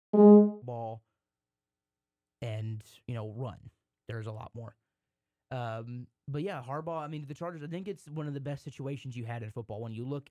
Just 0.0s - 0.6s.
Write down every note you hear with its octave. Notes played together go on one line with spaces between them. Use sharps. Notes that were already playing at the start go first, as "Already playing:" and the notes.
G#3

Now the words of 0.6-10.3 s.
ball and you know run. There's a lot more. Um, but yeah, Harbaugh. I mean, the Chargers. I think it's one of the best situations you had in football when you look